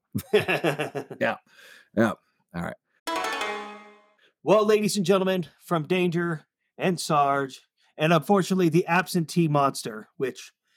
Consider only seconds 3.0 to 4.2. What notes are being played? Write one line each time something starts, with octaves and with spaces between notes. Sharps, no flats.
E4
F#3
A4
C#4
G#3